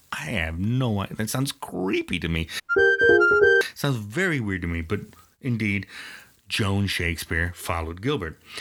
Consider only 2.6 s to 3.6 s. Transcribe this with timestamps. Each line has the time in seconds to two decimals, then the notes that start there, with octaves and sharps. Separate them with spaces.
2.69 F6
2.76 G4 A#4 G6
2.98 A#4 G6
3.09 F4 G#4
3.19 F6
3.31 G#4
3.41 G4 A#4 G6